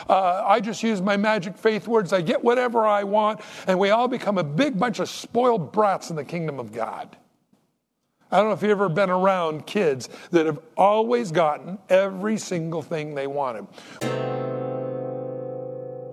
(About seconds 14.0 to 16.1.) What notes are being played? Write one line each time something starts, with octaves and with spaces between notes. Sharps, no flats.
C3 D#3 F#3 A3 B3 C4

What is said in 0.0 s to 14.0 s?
Uh, I just use my magic faith words. I get whatever I want, and we all become a big bunch of spoiled brats in the kingdom of God. I don't know if you've ever been around kids that have always gotten every single thing they wanted.